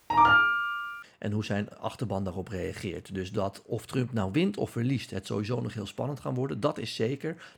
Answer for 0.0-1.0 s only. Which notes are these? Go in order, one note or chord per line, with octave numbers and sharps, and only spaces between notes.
A#5
D6
F6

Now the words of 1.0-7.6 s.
En hoe zijn achterban daarop reageert. Dus dat of Trump nou wint of verliest, het sowieso nog heel spannend gaan worden. Dat is zeker.